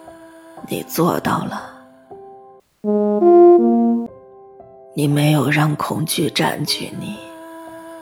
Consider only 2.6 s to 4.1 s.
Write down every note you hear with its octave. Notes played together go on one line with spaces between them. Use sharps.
G#3
F4
A#3